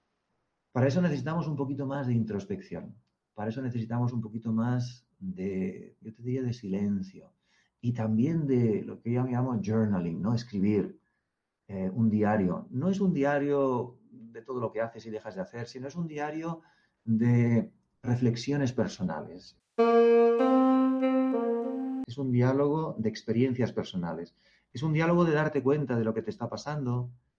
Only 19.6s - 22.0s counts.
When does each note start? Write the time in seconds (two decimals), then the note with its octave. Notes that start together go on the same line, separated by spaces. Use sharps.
19.79 A#3
20.40 C4
21.02 C4
21.33 A#3
21.64 C4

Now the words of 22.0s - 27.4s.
Es un diálogo de experiencias personales. Es un diálogo de darte cuenta de lo que te está pasando,